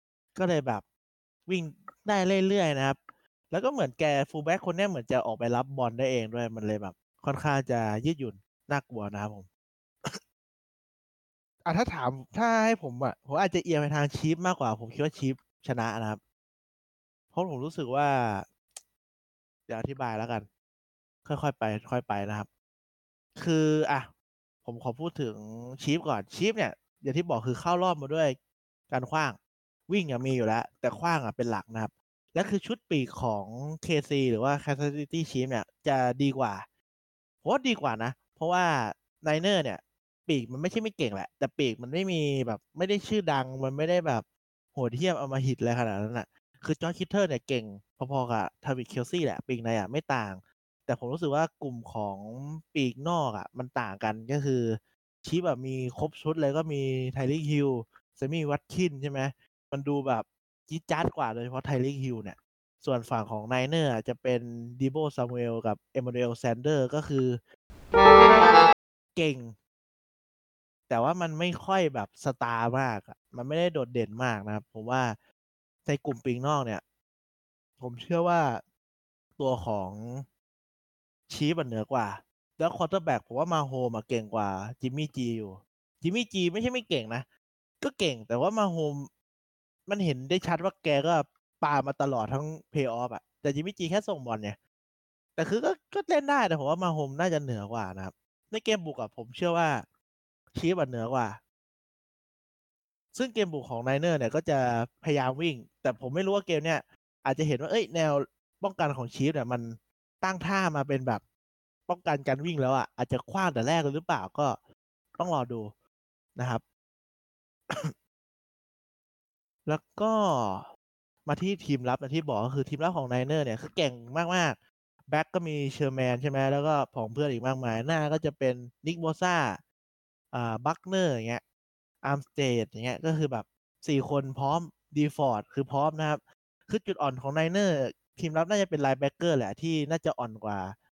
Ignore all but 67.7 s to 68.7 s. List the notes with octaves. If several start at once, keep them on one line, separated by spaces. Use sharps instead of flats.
G3 A#4
A4
A#3
A3
F3
E3